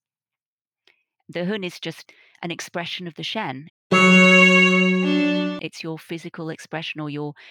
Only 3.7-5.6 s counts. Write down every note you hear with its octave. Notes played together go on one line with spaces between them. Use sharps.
F#3 C#5
D4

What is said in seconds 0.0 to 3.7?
the hun is just an expression of the shen.